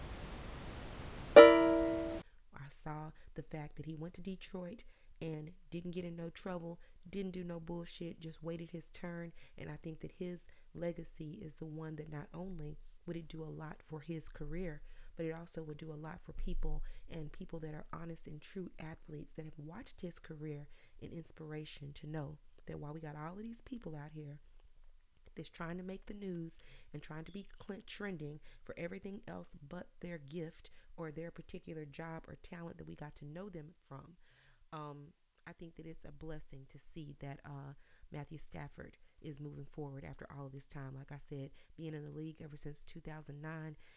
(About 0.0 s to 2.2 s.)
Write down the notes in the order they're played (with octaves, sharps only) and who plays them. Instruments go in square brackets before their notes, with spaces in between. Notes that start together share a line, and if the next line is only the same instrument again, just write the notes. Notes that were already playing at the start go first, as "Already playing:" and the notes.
[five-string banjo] E4 A#4 D5